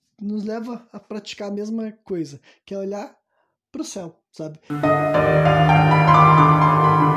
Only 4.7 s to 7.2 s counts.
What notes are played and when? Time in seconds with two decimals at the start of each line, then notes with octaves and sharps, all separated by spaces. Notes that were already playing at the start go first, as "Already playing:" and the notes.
Already playing: D3
4.83 D3 D#5
5.14 D#2 D5
5.45 D#2 F5
5.69 G5
5.76 D#2
5.91 B5
6.07 D#2 C6
6.14 D6
6.38 D3 D6
6.62 C6
6.68 D#2
6.84 B5
7.00 D3